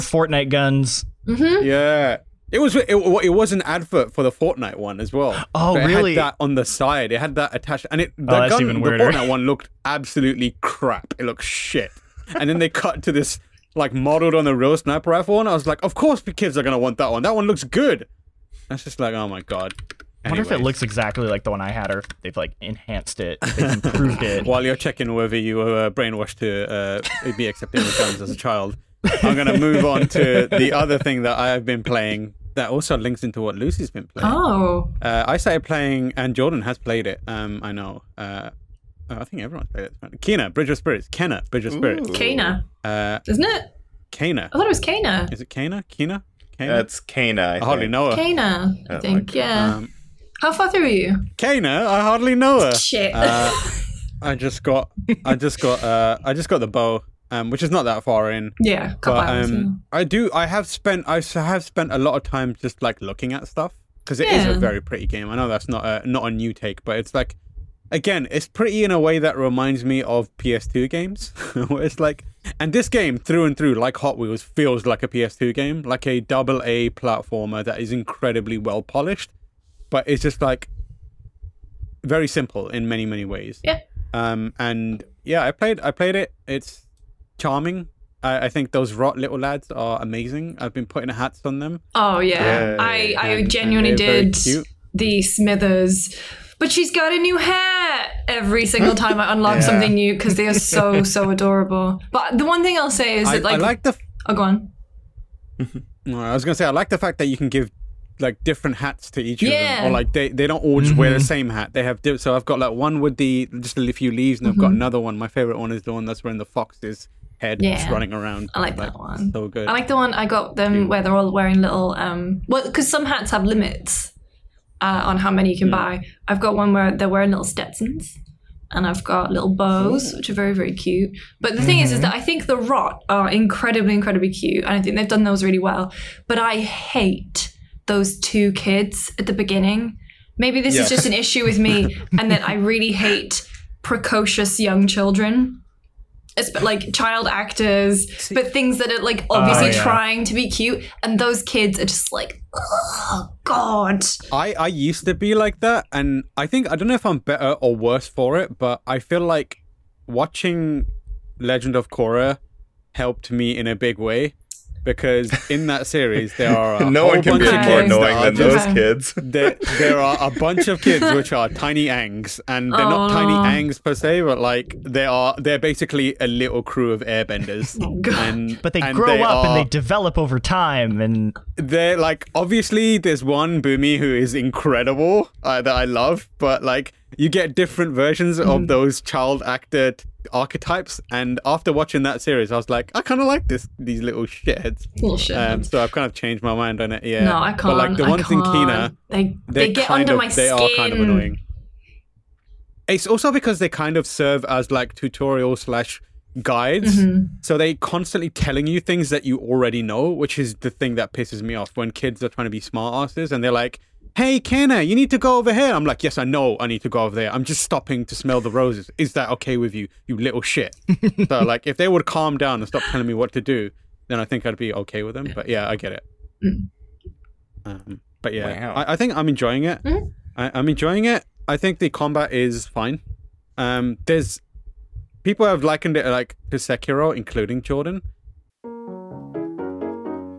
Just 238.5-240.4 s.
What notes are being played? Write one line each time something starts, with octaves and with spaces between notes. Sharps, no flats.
A#3
F#3
C#2
E3 E4 G#4
F#2 F#4 A#4
A#3 E4 G#4
F#2 D#4 F#4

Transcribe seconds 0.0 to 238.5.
Fortnite guns mm-hmm. Yeah. It was it, it was an advert for the Fortnite one as well. Oh, it really? Had that on the side. It had that attached, and it the Oh, gun, the. Fortnite one looked absolutely crap. It looked shit. And then they cut to this like modeled on the real sniper rifle, and I was like, of course the kids are gonna want that one. That one looks good. That's just like, oh my god. I wonder if it looks exactly like the one I had, or if they've like enhanced it, they've improved it. While you're checking whether you were uh, brainwashed to uh, be accepting of guns as a child, I'm gonna move on to the other thing that I have been playing. That also links into what Lucy's been playing. Oh. Uh, I started playing, and Jordan has played it. Um, I know. Uh, oh, I think everyone's played it. Kena, Bridge of Spirits. Kena, Bridge of Spirits. Ooh. Kana. Uh, Isn't it? Kena. I thought it was Kana. Is it Kena? Kena? Kena? That's Kana. I, I hardly know her. Kana, I think. okay. Yeah. Um, How far through are you? Kena, I hardly know her. Shit. Uh, I just got, I just got, uh, I just got the bow, um, which is not that far in. yeah, But um, I do. I have spent. I have spent a lot of time just like looking at stuff because it is a very pretty game. I know that's not a not a new take, but it's like, again, it's pretty in a way that reminds me of PS2 games. it's like, and this game through and through, like Hot Wheels, feels like a PS2 game, like a double A platformer that is incredibly well polished. but it's just like very simple in many many ways. Yeah. Um, and yeah, I played I played it. It's charming. I, I think those rot little lads are amazing. I've been putting hats on them. Oh yeah, Yeah, I I and- and genuinely they're did the Smithers. But she's got a new hat every single time I unlock Yeah. something new because they are so so adorable. But the one thing I'll say is I, that like, I like the. oh go on. No, I was gonna say I like the fact that you can give like different hats to each of them, or like they, they don't all just wear the mm-hmm. same hat. They have di- so I've got like one with the just a few leaves, and I've got mm-hmm. another one. My favorite one is the one that's wearing the fox's head, just Yeah. running around. I like that one. So good. I like the one I got them where they're all wearing little um well because some hats have limits uh, on how many you can buy. I've got one where they're wearing little Stetsons. And I've got little bows, which are very, very cute. But the thing is, is that I think the rot are incredibly, incredibly cute, and I think they've done those really well. But I hate those two kids at the beginning. Maybe this Yeah. is just an issue with me, and that I really hate precocious young children. It's but like child actors, but things that are like obviously oh, yeah. trying to be cute, and those kids are just like, oh god. I, I used to be like that, and I think I don't know if I'm better or worse for it, but I feel like watching Legend of Korra helped me in a big way because in that series there are a no whole one can bunch be of Okay. more that annoying than just- those just- kids. there, there are a bunch of kids which are tiny Aangs, and they're not Oh, tiny Aangs per se, but like they are. They're basically a little crew of airbenders. And But they and grow up and they develop over time, and they're like obviously there's one Bumi who is incredible uh, that I love, but like you get different versions Mm. of those child actor t- archetypes, and after watching that series, I was like, I kind of like this these little shitheads. Little shit. Um, so I've kind of changed my mind on it. Yeah, no, I can't. But like the ones in. Kina, they they get kind under of my They are kind of annoying. It's also because they kind of serve as like tutorial slash guides, Mm-hmm. so they constantly telling you things that you already know, which is the thing that pisses me off when kids are trying to be smart asses and they're like. Hey, Kena, you need to go over here. I'm like, yes, I know I need to go over there. I'm just stopping to smell the roses. Is that okay with you, you little shit? so, like, if they would calm down and stop telling me what to do, then I think I'd be okay with them. But yeah, I get it. Mm. Um, but yeah, Wow. I, I think I'm enjoying it. Mhm. I, I'm enjoying it. I think the combat is fine. Um, there's people have likened it like to Sekiro, including Jordan.